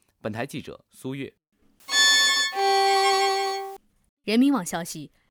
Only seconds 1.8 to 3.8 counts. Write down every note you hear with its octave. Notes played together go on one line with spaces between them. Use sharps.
C#6 A6
G4 C#6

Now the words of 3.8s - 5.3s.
人民网消息：